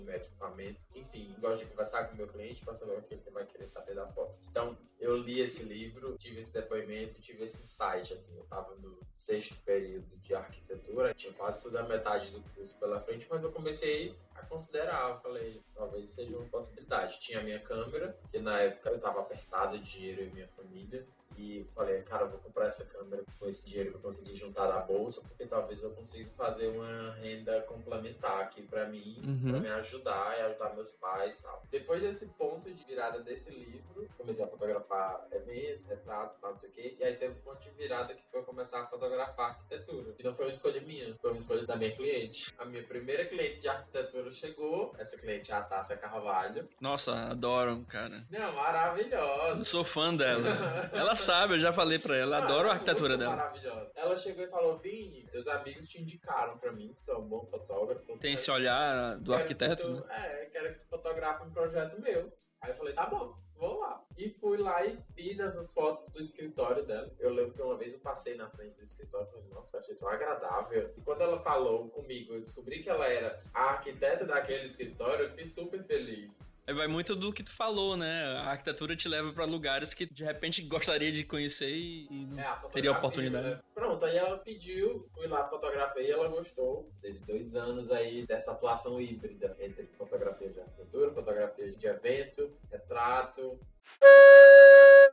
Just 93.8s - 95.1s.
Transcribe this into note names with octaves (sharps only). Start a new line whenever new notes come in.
C#5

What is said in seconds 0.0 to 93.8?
meu equipamento, enfim, gosto de conversar com o meu cliente para saber o que ele vai querer saber da foto. Então, eu li esse livro, tive esse depoimento, tive esse insight, assim, eu estava no sexto período de arquitetura, tinha quase toda a metade do curso pela frente, mas eu comecei a considerar, eu falei, talvez seja uma possibilidade. Tinha a minha câmera, que na época eu estava apertado de dinheiro e minha família, e falei, cara, vou comprar essa câmera com esse dinheiro que eu consegui juntar da bolsa, porque talvez eu consiga fazer uma renda complementar aqui para mim, uhum. para me ajudar e ajudar meus pais e tal. Depois desse ponto de virada desse livro, comecei a fotografar eventos, retratos, tal, não sei o quê, e aí teve um ponto de virada que foi começar a fotografar arquitetura. E não foi uma escolha minha, foi uma escolha da minha cliente. A minha primeira cliente de arquitetura chegou, essa cliente é a Tássia Carvalho. Nossa, adoro, cara. Não, maravilhosa. Eu sou fã dela. ela sabe, eu já falei pra ela, ah, adoro a arquitetura dela. Maravilhosa. Ela chegou e falou: Vini, teus amigos te indicaram pra mim que tu é um bom fotógrafo. Tem esse olhar do arquiteto, tu, né? É, quero que tu fotografe um projeto meu. Aí eu falei: tá bom vou lá. E fui lá e fiz essas fotos do escritório dela. Eu lembro que uma vez eu passei na frente do escritório e falei, nossa, achei tão agradável. E quando ela falou comigo, eu descobri que ela era a arquiteta daquele escritório, eu fiquei super feliz. Vai muito do que tu falou, né? A arquitetura te leva para lugares que de repente gostaria de conhecer e, não é, teria oportunidade. Né? Pronto, aí ela pediu, fui lá, fotografei e ela gostou. Teve dois anos aí dessa atuação híbrida entre fotografia de arquitetura, fotografia de evento, retrato, you.